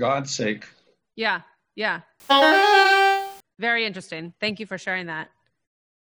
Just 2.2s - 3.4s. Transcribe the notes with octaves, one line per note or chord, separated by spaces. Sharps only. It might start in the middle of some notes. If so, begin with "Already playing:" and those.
C#4
D#4
G4
G#4
G4
G4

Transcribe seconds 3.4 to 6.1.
very interesting. Thank you for sharing that.